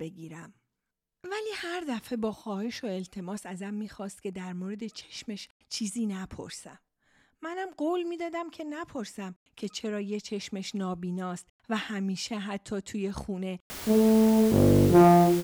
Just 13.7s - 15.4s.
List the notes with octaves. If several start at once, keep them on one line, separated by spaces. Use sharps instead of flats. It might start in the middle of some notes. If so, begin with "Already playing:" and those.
A3
G1
F3